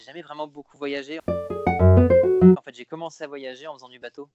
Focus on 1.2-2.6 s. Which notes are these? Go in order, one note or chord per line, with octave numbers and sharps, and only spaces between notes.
D5
G#4
F#5
F#2
B3
C5
F#4
F#3